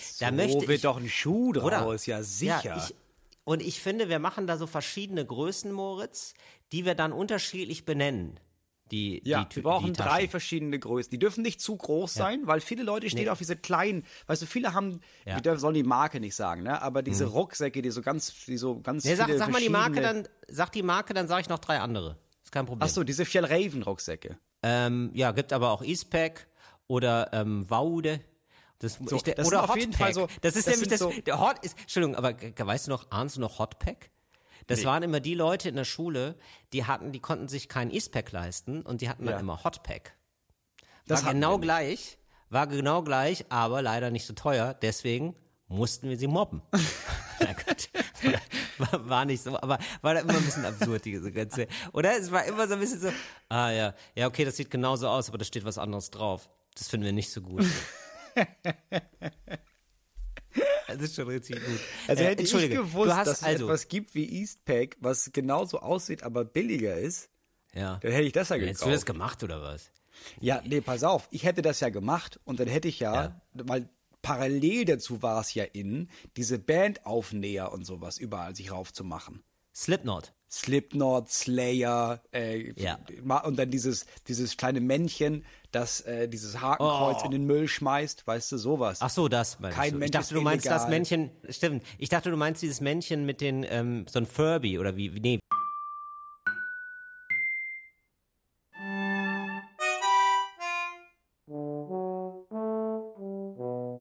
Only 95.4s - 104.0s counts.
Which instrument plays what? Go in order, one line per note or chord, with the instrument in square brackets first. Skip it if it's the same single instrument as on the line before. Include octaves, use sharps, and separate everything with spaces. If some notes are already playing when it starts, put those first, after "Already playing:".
[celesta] D6
F#6
C7
[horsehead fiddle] G3 A5
[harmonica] F#4 D#5
G4 B5
F4
[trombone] D3
F#3
A3
G3
B2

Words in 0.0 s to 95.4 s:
da möchte wird ich, doch ein Schuh oder? draus, ja sicher. Ja, ich, und ich finde, wir machen da so verschiedene Größen, Moritz, die wir dann unterschiedlich benennen. Die, Ja, die, wir brauchen drei verschiedene Größen. Die dürfen nicht zu groß sein, weil viele Leute stehen Nee. auf diese kleinen, weißt du, viele haben, Ja. wir sollen die Marke nicht sagen, ne? Aber diese Rucksäcke, die so ganz, die so ganz Nee, sag, sag mal die Marke, dann sag die Marke, dann sage ich noch drei andere. Ist kein Problem. Ach so, diese Fjellraven Rucksäcke. Ähm, ja, gibt aber auch Eastpack oder ähm, Waude. Das, ich, das oder auf jeden Fall so- das ist das nämlich das. so- der Hot ist. Entschuldigung, aber weißt du noch, ahnst du noch Hotpack? Das Nee. waren immer die Leute in der Schule, die hatten, die konnten sich kein Eastpack leisten und die hatten dann Ja. immer Hotpack. Das war genau gleich, war genau gleich, aber leider nicht so teuer. Deswegen mussten wir sie mobben. War, war nicht so, aber war da immer ein bisschen absurd, diese ganze. Oder? Es war immer so ein bisschen so, ah ja, ja, okay, das sieht genauso aus, aber da steht was anderes drauf. Das finden wir nicht so gut. Das ist schon richtig gut. Also Äh, hätte ich Entschuldige, gewusst, dass es also, etwas gibt wie Eastpack, was genauso aussieht, aber billiger ist, ja. dann hätte ich das ja Hättest gekauft. du das gemacht oder was? Ja, nee, pass auf. Ich hätte das ja gemacht und dann hätte ich ja, Ja. weil parallel dazu war es ja in, diese Bandaufnäher und sowas überall sich raufzumachen. Slipknot. Slipknot, Slayer, äh, Ja. und dann dieses, dieses kleine Männchen, das äh, dieses Hakenkreuz Oh. in den Müll schmeißt, weißt du, sowas. Ach so, das meinst Kein du. Mensch ich dachte, du meinst das illegal. Männchen, stimmt. Ich dachte, du meinst dieses Männchen mit den, ähm, so ein Furby oder wie, nee,